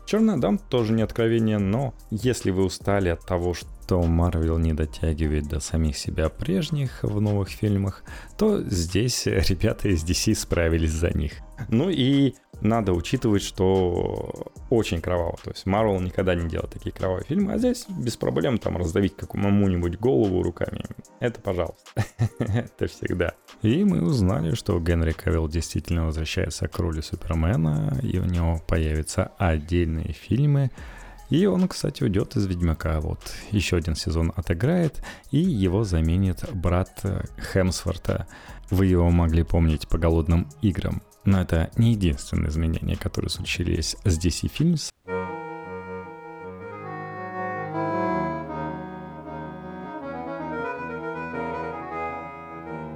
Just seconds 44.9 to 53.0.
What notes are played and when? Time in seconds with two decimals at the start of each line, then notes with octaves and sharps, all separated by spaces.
45.07 F#2 A#4
45.26 E3
45.45 E3
45.64 F#2
45.83 F#2
46.02 E3
46.21 E3
46.40 F#2
46.59 G#2 A#4
46.71 G#4
46.78 D#3
46.84 F#4
46.97 G#2
47.16 F#3
47.35 G#2
47.54 D#3
47.73 G#2 E4
47.91 F#3
48.10 D#2
48.30 C#3
48.48 D#2 D#4
48.67 F#3
48.87 D#2
49.05 C#3
49.25 D#2 D#4
49.44 F#3
49.63 E2
49.81 C#3
50.01 E2 C#4
50.13 B3
50.20 E3
50.26 C#4
50.38 E2 D#4
50.52 A#4
50.57 C#3
50.64 B4
50.76 E2 B4
50.89 A#4
50.95 E3
51.02 A#4
51.14 E2 B4
51.33 C#3 A#4
51.53 E2 B4
51.62 A#4
51.72 E3 G#4
51.80 F#4
51.90 E2 G#4
52.09 C#3
52.28 E2
52.47 E3
52.66 D#2 A#4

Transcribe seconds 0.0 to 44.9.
«Черный Адам» тоже не откровение, но если вы устали от того, что то Марвел не дотягивает до самих себя прежних в новых фильмах, то здесь ребята из DC справились за них. Ну и надо учитывать, что очень кроваво. То есть Марвел никогда не делал такие кровавые фильмы, а здесь без проблем там раздавить какому-нибудь голову руками. Это пожалуйста. Это всегда. И мы узнали, что Генри Кавилл действительно возвращается к роли Супермена, и у него появятся отдельные фильмы, И он, кстати, уйдет из Ведьмака. Вот еще один сезон отыграет, и его заменит брат Хемсворта. Вы его могли помнить по голодным играм. Но это не единственное изменение, которое случились с DC Films.